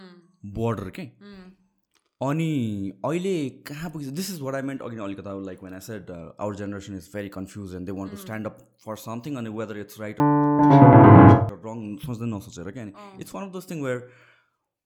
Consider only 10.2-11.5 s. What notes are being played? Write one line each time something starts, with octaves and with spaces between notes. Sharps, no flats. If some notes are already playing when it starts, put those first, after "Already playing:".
Already playing: D3
D3
C#3
B2
A2
G#2
F#2